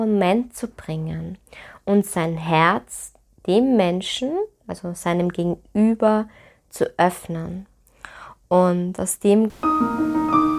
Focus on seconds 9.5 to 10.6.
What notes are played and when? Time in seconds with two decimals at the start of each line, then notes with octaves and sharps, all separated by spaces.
9.63 D#4 D#6
9.80 A#3
9.98 D#4
10.14 D#4
10.29 D#6
10.33 D#3 D6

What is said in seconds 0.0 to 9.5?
Moment zu bringen und sein Herz dem Menschen, also seinem Gegenüber, zu öffnen. Und aus dem